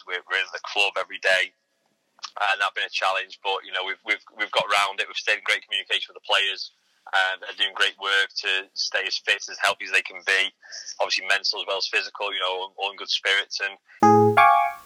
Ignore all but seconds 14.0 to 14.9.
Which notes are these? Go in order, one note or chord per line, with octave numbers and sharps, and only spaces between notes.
A2 G#4
F5 G5 G#5 C#6 D6